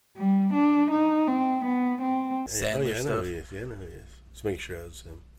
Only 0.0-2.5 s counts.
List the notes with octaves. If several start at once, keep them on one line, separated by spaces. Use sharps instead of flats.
G3
D4
D#4
C4
B3
C4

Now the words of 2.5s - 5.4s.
Sandler oh yeah, I know stuff. who he is. Yeah, I know who he is. Just make sure it's him.